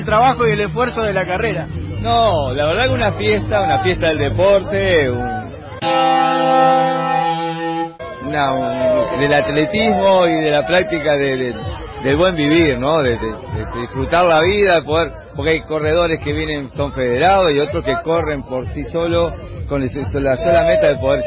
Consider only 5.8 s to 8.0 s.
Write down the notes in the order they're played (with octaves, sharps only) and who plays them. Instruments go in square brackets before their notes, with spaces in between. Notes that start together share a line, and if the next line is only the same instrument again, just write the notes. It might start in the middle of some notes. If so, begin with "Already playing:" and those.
[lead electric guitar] E3 [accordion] C4